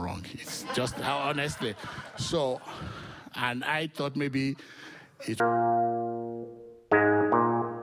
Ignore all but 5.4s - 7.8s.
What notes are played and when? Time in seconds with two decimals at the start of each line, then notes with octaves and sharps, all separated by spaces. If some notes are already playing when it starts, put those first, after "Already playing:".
Already playing: A#2 A#3
6.91 G#2 G#3
7.32 A#2